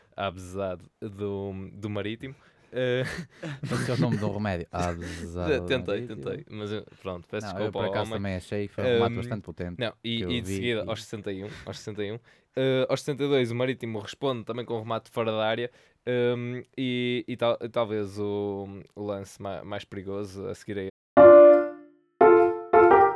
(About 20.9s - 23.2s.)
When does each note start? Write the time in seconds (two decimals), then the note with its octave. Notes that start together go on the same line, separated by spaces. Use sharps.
21.17 D4 F4
22.21 F4 A4
22.73 F4 A4
22.91 G4 A#4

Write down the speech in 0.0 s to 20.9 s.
Abzad do, do Marítimo. Eh, Esse é o nome do remédio. Ah, tentei, tentei, mas eh, pronto, peço Não, eu desculpa por ao acaso homem. também achei que foi um remate Um, bastante potente. Não, e, eu e de seguida, e- aos 61, aos 61, eh, aos 62 o Marítimo responde também com um remate fora da área um, e, e tal- e talvez o, o lance ma- mais perigoso a seguir a